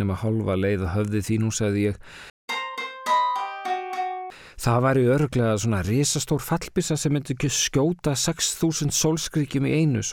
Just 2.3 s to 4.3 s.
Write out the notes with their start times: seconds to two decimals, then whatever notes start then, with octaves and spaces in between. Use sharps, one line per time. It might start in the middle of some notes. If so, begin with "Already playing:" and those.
2.49 C5 A#5
2.78 C5
3.06 D#5 B5
3.36 G4
3.65 F#4
3.93 F#4